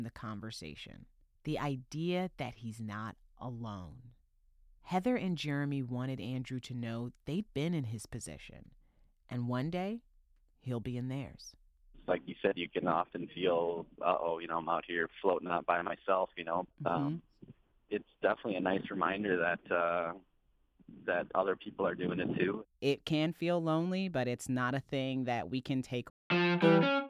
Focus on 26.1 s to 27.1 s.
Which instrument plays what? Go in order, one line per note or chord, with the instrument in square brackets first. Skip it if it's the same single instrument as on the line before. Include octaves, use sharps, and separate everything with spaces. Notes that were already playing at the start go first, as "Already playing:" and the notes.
[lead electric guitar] F3
[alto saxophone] E3 [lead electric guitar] G3
[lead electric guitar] C#4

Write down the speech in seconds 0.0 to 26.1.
the conversation the idea that he's not alone. Heather and Jeremy wanted Andrew to know they'd been in his position, and one day he'll be in theirs. Like you said, you can often feel, uh oh, you know, I'm out here floating out by myself, you know. Mm-hmm. Um, it's definitely a nice reminder that uh, that other people are doing it too. It can feel lonely, but it's not a thing that we can take